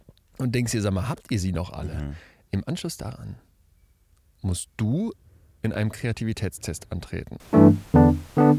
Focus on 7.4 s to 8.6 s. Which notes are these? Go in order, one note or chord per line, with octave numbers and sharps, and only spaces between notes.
G2 E3 A3 D4
E2 D3 B3 D4
D3 B3 D4